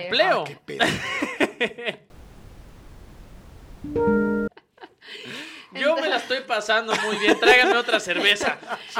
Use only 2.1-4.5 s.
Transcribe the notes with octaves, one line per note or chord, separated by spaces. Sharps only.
D4
A#4
G#3